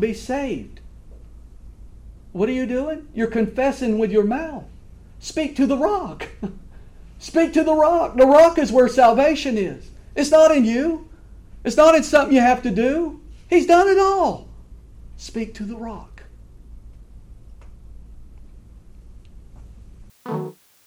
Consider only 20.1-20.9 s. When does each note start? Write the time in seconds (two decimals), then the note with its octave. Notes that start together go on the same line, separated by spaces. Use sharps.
20.26 B3
20.28 A3
20.31 D#3
20.34 F#3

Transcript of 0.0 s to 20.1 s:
be saved. What are you doing? You're confessing with your mouth. Speak to the rock. Speak to the rock. The rock is where salvation is. It's not in you, it's not in something you have to do. He's done it all. Speak to the rock.